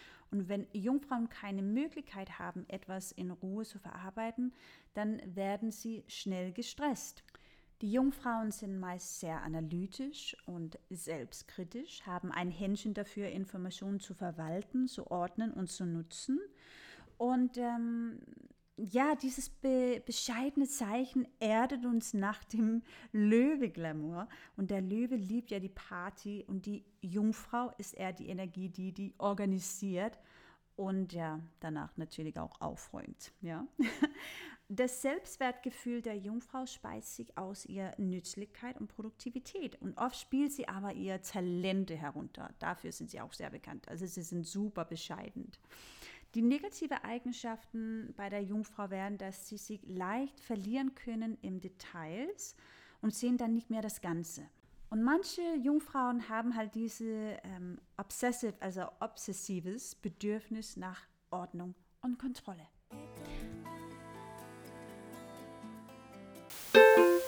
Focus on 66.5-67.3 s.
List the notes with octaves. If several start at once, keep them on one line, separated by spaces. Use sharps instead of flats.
A4 C5
F4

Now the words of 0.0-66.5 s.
Und wenn Jungfrauen keine Möglichkeit haben, etwas in Ruhe zu verarbeiten, dann werden sie schnell gestresst. Die Jungfrauen sind meist sehr analytisch und selbstkritisch, haben ein Händchen dafür, Informationen zu verwalten, zu ordnen und zu nutzen. Und ähm, ja, dieses be bescheidene Zeichen erdet uns nach dem Löwe-Glamour. Und der Löwe liebt ja die Party und die Jungfrau ist eher die Energie, die die organisiert und ja, danach natürlich auch aufräumt. Ja? Das Selbstwertgefühl der Jungfrau speist sich aus ihrer Nützlichkeit und Produktivität. Und oft spielt sie aber ihr Talente herunter. Dafür sind sie auch sehr bekannt. Also sie sind super bescheiden. Die negative Eigenschaften bei der Jungfrau wären, dass sie sich leicht verlieren können im Details und sehen dann nicht mehr das Ganze. Und manche Jungfrauen haben halt diese ähm, obsessive, also obsessives Bedürfnis nach Ordnung und Kontrolle.